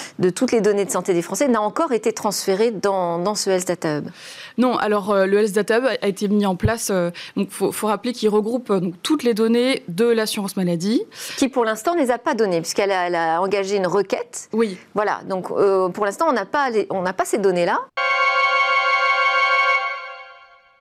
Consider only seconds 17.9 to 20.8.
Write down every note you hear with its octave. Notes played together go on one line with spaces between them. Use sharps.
C5 C#5 F5 G5 C#6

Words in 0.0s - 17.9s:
de, toutes les données de santé des Français, n'a encore été transféré dans, dans ce Health Data Hub Non, alors euh, le Health Data Hub a été mis en place, euh, donc faut, faut rappeler qu'il regroupe donc, toutes les données de l'assurance maladie. Qui pour l'instant ne les a pas données, puisqu'elle a, a, engagé une requête. Oui. Voilà, donc pour l'instant on n'a pas, on n'a pas ces données-là.